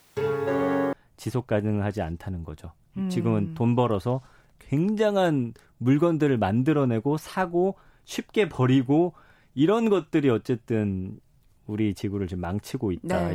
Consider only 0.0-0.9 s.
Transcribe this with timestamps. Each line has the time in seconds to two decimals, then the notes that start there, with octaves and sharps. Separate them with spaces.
0.17 C#3 G#4 A4
0.46 F#2 G4 C#5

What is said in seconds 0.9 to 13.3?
지속 가능하지 않다는 거죠. 음. 지금은 돈 벌어서 굉장한 물건들을 만들어내고 사고 쉽게 버리고 이런 것들이 어쨌든 우리 지구를 지금 망치고 있다 네.